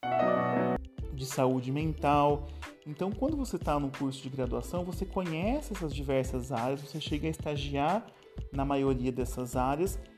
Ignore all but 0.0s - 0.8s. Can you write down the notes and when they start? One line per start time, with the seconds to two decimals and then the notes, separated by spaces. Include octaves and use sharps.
0.03 B2 F#5
0.12 E5
0.19 F#3 B3 D#5
0.28 D5
0.37 B2
0.53 F#3 B3